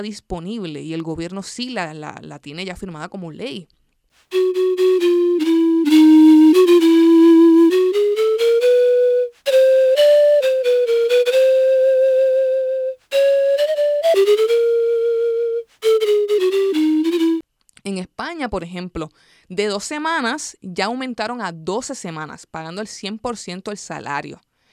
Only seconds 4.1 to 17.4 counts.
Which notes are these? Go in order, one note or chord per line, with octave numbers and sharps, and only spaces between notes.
F#4
F#4
F#4
F4
D#4
E4
D4
D#4
F#4
F4
E4
F#4
G#4
A4
A#4
B4
C#5
C5
D5
C5
B4
A#4
B4
B4
C5
C#5
D5
D#5
D5
E5
G4
G#4
A4
A#4
A4
A4
G#4
G#4
F#4
G4
D#4
E4
F4
E4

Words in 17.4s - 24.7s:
En España, por ejemplo, de dos semanas ya aumentaron a 12 semanas, pagando el 100% el salario.